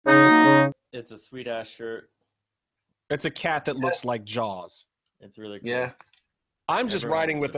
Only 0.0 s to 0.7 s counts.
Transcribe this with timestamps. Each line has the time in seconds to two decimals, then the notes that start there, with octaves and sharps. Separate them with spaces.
0.06 C#3 D#4
0.25 F#3 A#3
0.44 C#3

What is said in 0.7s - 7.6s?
It's a sweet ass shirt. it's a cat that looks like Jaws. It's really cool. Yeah, I'm just Everyone riding with it.